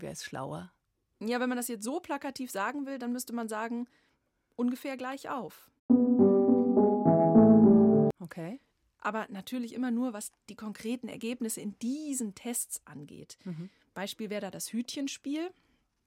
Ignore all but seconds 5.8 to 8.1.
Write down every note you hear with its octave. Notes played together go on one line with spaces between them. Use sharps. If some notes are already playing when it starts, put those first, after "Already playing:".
B3
G3
B3
G#3
E3
A2
G3
D3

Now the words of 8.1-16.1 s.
Okay. Aber natürlich immer nur, was die konkreten Ergebnisse in diesen Tests angeht. Mhm. Beispiel wäre da das Hütchenspiel.